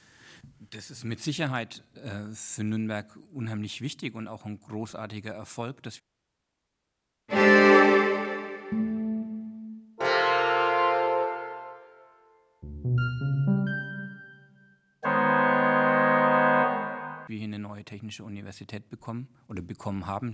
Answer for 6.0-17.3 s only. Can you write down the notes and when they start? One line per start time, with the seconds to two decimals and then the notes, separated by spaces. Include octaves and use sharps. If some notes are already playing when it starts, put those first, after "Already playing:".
7.30 G#3 D4 G4 A4 C5 D5
8.72 A3
10.00 C3 A#3 F4 A4
12.62 D2
12.84 B2
12.98 F6
13.21 C#3
13.47 G3
13.67 G6
15.04 D#3 G#3 B3 C5 C#5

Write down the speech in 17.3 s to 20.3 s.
wir hier eine neue technische Universität bekommen oder bekommen haben.